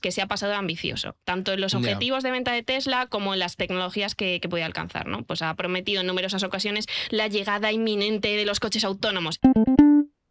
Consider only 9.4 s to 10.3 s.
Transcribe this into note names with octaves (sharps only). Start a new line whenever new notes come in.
C4
A3
C4
D4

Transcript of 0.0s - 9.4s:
que se ha pasado ambicioso, tanto en los objetivos de venta de Tesla como en las tecnologías que, que puede alcanzar. ¿no? Pues ha prometido en numerosas ocasiones la llegada inminente de los coches autónomos.